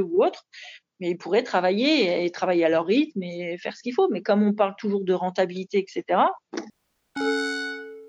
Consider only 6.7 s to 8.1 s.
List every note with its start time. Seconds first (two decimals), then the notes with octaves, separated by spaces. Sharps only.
7.16 C#4 A4 F#5